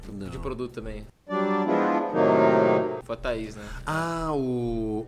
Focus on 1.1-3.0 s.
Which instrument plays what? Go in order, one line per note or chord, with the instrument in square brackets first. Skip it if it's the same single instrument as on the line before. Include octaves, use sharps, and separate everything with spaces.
[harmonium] F#3 G3 D4 D5
F3 G#3 B3 D4 E4 F4
A2 C3 D#3 F#3 A#3 D#4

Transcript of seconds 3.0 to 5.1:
Foi a Thaís, né? Ah, o.